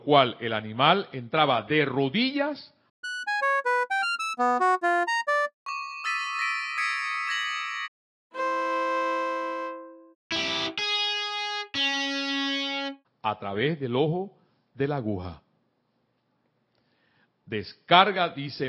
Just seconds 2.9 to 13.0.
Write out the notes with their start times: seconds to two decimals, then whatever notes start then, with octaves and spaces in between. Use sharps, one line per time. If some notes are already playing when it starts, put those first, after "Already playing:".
3.04 F#6
3.27 G#5
3.42 C#5
3.65 B4
3.91 G5
4.02 F6
4.19 E6
4.39 B3
4.60 F#4
4.83 F4
5.07 A#5
5.28 D5
5.66 C#6 D6
6.04 D#6 E6 A6 B6 D#7
6.39 A#6 B6 D7
6.78 D#6 G#6 B6 C#7 D7
7.27 D6 G#6 A#6 F#7
8.36 E4 C5
10.32 E4 G4
10.78 G#4
11.75 C#4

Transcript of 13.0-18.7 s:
a través del ojo de la aguja. Descarga, dice